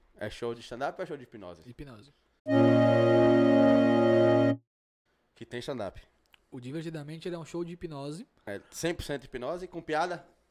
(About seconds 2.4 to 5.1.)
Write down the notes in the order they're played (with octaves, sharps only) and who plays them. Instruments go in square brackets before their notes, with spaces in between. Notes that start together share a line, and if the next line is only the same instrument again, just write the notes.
[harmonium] A#2 C#4 D#5